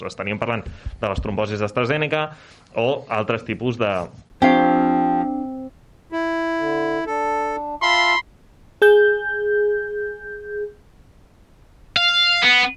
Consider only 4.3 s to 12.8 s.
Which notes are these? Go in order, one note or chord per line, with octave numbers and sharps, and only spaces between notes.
F3 C4 D4 G4 F5
E4
D3
D4 A4
F4 E5 F5 A5 B5 C6
G#4 G6
F5
B3